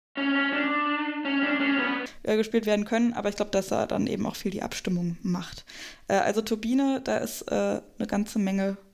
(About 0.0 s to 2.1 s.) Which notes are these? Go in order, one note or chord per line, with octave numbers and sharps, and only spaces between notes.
C#4
C#4
D4
C#4
D4
C#4
B3